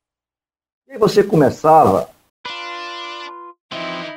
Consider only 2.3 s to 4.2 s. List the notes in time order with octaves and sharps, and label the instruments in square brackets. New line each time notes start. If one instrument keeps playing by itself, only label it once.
[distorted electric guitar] D4 [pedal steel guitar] F4 B4
[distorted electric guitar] D3 E3 [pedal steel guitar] F3 C4 [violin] D#4 E4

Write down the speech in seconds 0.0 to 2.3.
E aí você começava